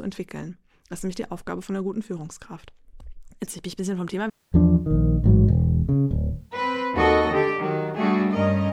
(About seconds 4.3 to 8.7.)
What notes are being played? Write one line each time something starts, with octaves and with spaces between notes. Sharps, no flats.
E2 F3 D4
A#1 D#3
A1 G#2 F#3
E1
C#3
D1
C4 B4
D#2 F#4 A4 D#5
D3 G4
D#3 F#3
G3 A3 D4 F#4 G#4
G2 C#4 A#4 D#5